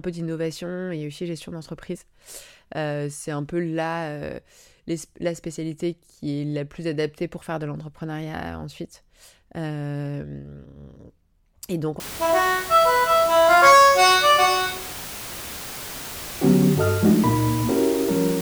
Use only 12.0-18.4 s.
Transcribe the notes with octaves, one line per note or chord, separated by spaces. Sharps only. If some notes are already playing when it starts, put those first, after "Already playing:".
E4
F#4
E5
B4
E5
E4
F4
C#5
F#4
D5
F#4
D3 F#3 B3 C#4 F#4 G4
G2 F#4 A4 D#5 F6
F3 G#3 A3 D4 D#4 F#4
C#2 A#2 A#3 D#4 B5
C#4 E4 F#4 G4 A#4
F3 G3 C#4 A#4